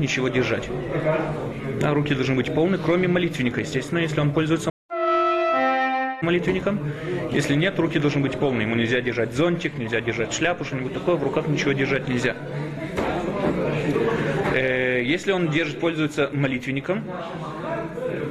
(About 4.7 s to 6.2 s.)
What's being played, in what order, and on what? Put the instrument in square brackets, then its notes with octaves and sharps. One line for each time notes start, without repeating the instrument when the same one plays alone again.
[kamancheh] F4 [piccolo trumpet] E5
[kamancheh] C4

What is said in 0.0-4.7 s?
ничего держать. Да, руки должны быть полны, кроме молитвенника, естественно, если он пользуется